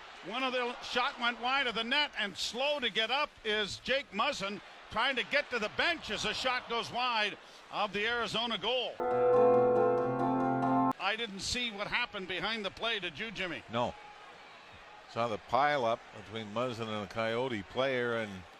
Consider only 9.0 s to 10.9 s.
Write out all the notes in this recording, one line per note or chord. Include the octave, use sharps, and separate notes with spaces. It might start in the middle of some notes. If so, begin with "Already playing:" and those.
Already playing: B3 F4 A4
B2
A3 C4 F4
B2
A3 C4 F4
C3
F3 C4 F4
C3
F3 C4 F4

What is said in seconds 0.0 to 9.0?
One of the shot went wide of the net, and slow to get up is Jake Muzzin, trying to get to the bench as a shot goes wide of the Arizona goal.